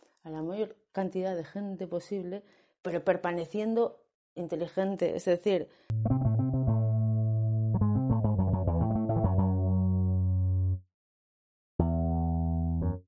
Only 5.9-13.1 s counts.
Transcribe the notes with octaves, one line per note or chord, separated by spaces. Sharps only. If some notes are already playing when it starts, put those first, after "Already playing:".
Already playing: A2
A3
C3 C4
C4
A2 A3
C3 C4
C3 C4
A2 A3
F#3
G#2 G#3
C3 C4
A2 A3
G#2 G#3
F#2 F#3
E3
F#2 F#3
E2 E3
A2 A3
G#3
A2 A3
A2 A3
E3
F#2 F#3
F#2 F#3
E2
F#2